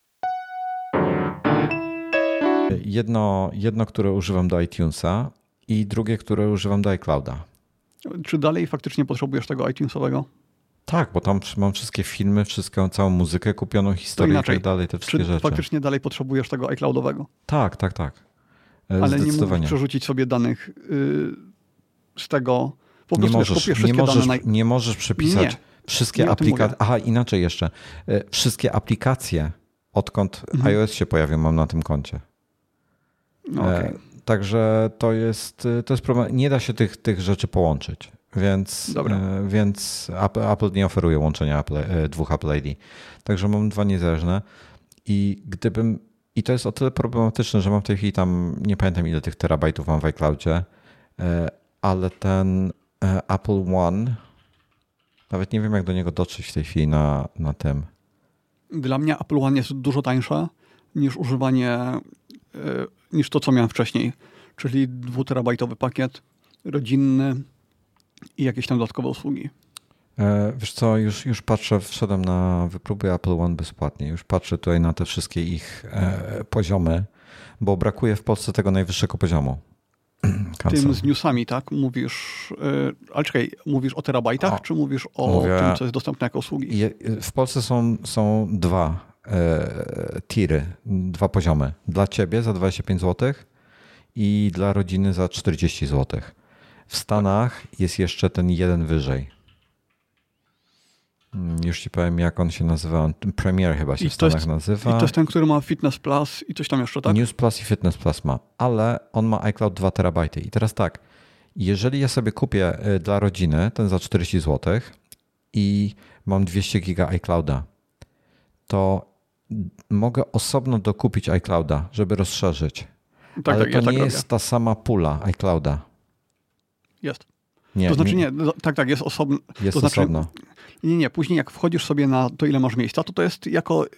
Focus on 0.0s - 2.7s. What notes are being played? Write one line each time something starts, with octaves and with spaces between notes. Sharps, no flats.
F#5
F2 G#2 D3 D#3 F#3
C#2 A#2 D3 D#3
E4 E7
E4 C#5 D#5 G#6 E7
D4 E4 F#4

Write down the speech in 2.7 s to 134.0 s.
Y, jedno, jedno, które używam do iTunesa i drugie, które używam do iClouda. Czy dalej faktycznie potrzebujesz tego iTunesowego? Tak, bo tam mam wszystkie filmy, wszystką, całą muzykę, kupioną historię i tak dalej, te wszystkie Czy rzeczy. faktycznie dalej potrzebujesz tego iCloudowego? Tak, tak, tak. E, Ale nie możesz przerzucić sobie danych yy, z tego... Po prostu nie możesz, nie możesz, na... nie możesz przepisać... Nie Wszystkie aplikacje. Aha, inaczej jeszcze. E, wszystkie aplikacje, odkąd mhm. iOS się pojawił, mam na tym koncie. No, okay. Także to jest, to jest problem. Nie da się tych, tych rzeczy połączyć. Więc, e, więc Apple nie oferuje łączenia Apple, e, dwóch Apple ID. Także mam dwa niezależne. I gdybym. I to jest o tyle problematyczne, że mam w tej chwili tam, nie pamiętam ile tych terabajtów mam w iCloudzie, ale ten Apple One nawet nie wiem, jak do niego dotrzeć w tej chwili na, na tym. Dla mnie Apple One jest dużo tańsze niż używanie, e, niż to, co miałem wcześniej. Czyli dwuterabajtowy pakiet, rodzinny i jakieś tam dodatkowe usługi. E, wiesz co, już, już patrzę, wszedłem na wypróby Apple One bezpłatnie. Już patrzę tutaj na te wszystkie ich e, poziomy, bo brakuje w Polsce tego najwyższego poziomu. tym z newsami, tak? Mówisz, yy, ale czekaj, mówisz o terabajtach, o, czy mówisz o mówię, tym, co jest dostępne jako usługi? Je, w Polsce są, są dwa e, tiry, dwa poziomy. Dla ciebie za 25 zł i dla rodziny za 40 zł. W Stanach jest jeszcze ten jeden wyżej. Mm, już ci powiem, jak on się nazywa. Premier chyba się I w Stanach jest, nazywa. I to jest ten, który ma Fitness Plus i coś tam jeszcze, tak? News Plus i Fitness Plus ma, ale on ma iCloud 2 terabajty. I teraz tak, jeżeli ja sobie kupię y, dla rodziny ten za 40 zł i mam 200 giga iClouda, to mogę osobno dokupić iClouda, żeby rozszerzyć. Tak, ale tak, to ja nie tak jest robię. ta sama pula iClouda. Jest. Nie, to znaczy nie, nie tak, tak, jest osobno. Jest to znaczy, osobno. Nie, nie, później jak wchodzisz sobie na to, ile masz miejsca, to to jest jako